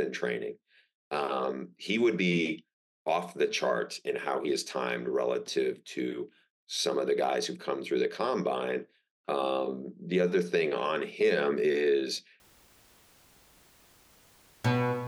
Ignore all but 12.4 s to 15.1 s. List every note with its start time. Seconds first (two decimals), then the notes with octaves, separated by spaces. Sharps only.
14.64 B2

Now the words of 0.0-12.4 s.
in training. Um, he would be off the charts in how he is timed relative to some of the guys who come through the combine. Um, the other thing on him is